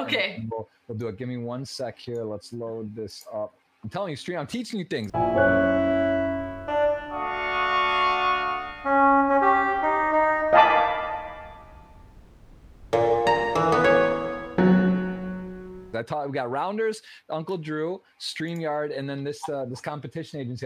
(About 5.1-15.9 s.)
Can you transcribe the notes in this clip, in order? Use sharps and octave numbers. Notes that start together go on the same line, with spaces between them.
A#1 E4 G#5
F#2 C#5 F#6
D4
A3 D4 F#4 F5 C#6 D#6
C#4
C#4
G4
D#4
D#4
D#5 F5 G#5 A5 B5 D6
A#2
A#5
E3
B3
C#5
F#3